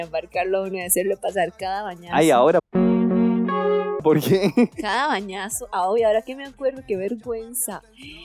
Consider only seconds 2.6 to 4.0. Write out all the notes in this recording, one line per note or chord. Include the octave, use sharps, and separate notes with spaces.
F#3 A#3
F#3 A#3
G#4 C#5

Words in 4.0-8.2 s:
¿por qué? Cada bañazo. Ah, y ahora que me acuerdo, qué vergüenza.